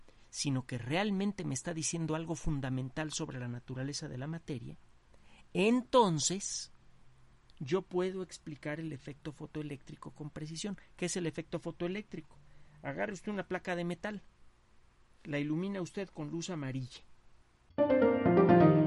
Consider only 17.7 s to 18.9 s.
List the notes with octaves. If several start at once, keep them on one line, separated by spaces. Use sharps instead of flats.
D4 D5
C4 C5
A#3 A#4
F3 F4
G3 G4
F3 F4
D#3 D#4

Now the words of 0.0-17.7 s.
sino que realmente me está diciendo algo fundamental sobre la naturaleza de la materia, entonces yo puedo explicar el efecto fotoeléctrico con precisión. ¿Qué es el efecto fotoeléctrico? Agarre usted una placa de metal, la ilumina usted con luz amarilla